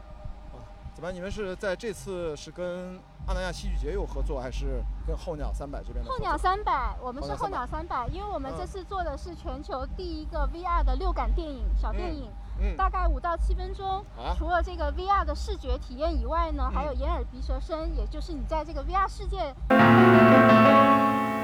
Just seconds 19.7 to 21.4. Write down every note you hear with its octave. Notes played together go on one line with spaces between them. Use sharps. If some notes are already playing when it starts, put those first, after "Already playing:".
Already playing: A3 C4 F4
A#2
F#4
A3
C4
A3
C#4